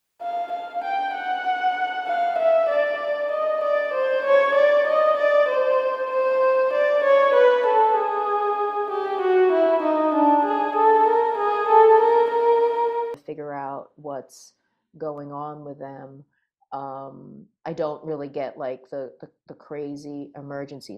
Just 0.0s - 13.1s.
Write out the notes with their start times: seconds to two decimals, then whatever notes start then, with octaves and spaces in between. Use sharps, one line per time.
0.22 F5
0.52 F5
0.84 G5
1.15 F#5
2.07 F5
2.38 E5
2.69 D5
3.31 D#5
3.63 D5
3.94 C5
4.25 C#5
4.55 D5
4.87 D#5
5.17 D5
5.49 C5
6.11 C5
6.73 D5
7.04 C#5
7.34 B4
7.66 A4
7.96 G#4
8.90 G4
9.21 F#4
9.52 E4
9.82 D#4
10.14 D4
10.44 G#4
10.75 A4
11.07 A#4
11.37 G#4
11.68 A4
12.00 A#4
12.31 A#4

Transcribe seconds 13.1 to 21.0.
figure out what's going on with them. Um, I don't really get like the, the, the crazy emergency